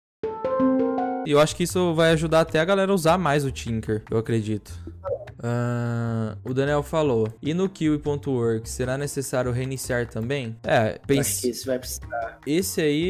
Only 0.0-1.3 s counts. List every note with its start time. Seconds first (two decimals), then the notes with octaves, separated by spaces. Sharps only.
0.23 A4
0.45 C5
0.60 C4
0.79 A#4
0.98 F#5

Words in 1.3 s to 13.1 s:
E eu acho que isso vai ajudar até a galera a usar mais o Tinker, eu acredito. Ah, o Daniel falou: e no kiwi.org, será necessário reiniciar também? É, Acho que pense. isso vai precisar. Esse aí.